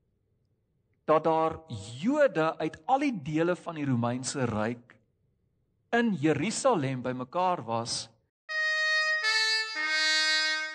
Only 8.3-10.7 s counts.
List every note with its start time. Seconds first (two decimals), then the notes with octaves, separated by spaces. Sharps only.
8.50 D#5
9.23 A4
9.77 D#4